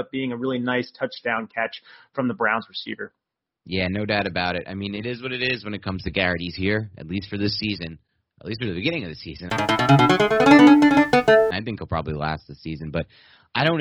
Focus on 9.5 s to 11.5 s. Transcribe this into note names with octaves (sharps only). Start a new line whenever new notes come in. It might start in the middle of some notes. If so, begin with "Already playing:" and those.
A2
G#2
A2
B2
C#3
B2
F#3
G#3
A3
B3
C#4
D4
B3
C#4
D4
C#4
D4
B3
A3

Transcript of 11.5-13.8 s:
I think he'll probably last the season, but I don't